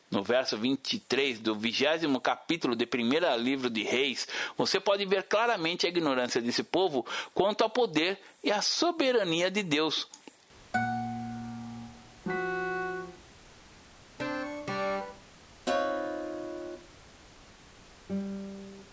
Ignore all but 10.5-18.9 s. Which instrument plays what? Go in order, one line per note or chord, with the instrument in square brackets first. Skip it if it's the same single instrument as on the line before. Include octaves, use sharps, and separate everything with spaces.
[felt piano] A#2 [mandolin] F#5
[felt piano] F3 B6 [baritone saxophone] F#4
[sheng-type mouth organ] C4 G5 A5 [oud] D4
[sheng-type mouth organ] C#6
[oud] G3 [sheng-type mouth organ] D4 D5 C#6
[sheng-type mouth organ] B4
[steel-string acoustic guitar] C4 D#4 F4 B4 C#5
[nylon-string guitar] G3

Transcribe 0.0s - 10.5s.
No verso 23 do vigésimo capítulo do primeiro livro de Reis, você pode ver claramente a ignorância desse povo quanto ao poder e à soberania de Deus.